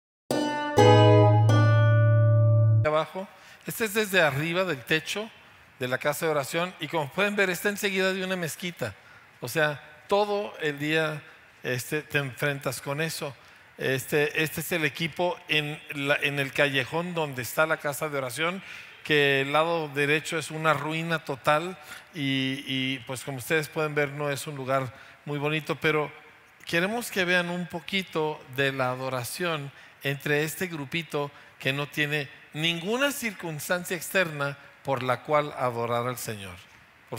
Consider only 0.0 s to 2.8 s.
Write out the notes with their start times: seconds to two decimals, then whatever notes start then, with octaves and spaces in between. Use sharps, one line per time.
0.31 D4
0.77 A2 D#4 G#4 B4
1.49 D4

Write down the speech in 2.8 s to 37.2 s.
abajo, este es desde arriba del techo de la casa de oración y como pueden ver está enseguida de una mezquita. O sea, todo el día este, te enfrentas con eso. Este, este es el equipo en, el callejón donde está la casa de oración, que el lado derecho es una ruina total y pues como ustedes pueden ver no es un lugar muy bonito, pero queremos que vean un poquito de la adoración entre este grupito que no tiene ninguna circunstancia externa por la cual adorar al Señor. Por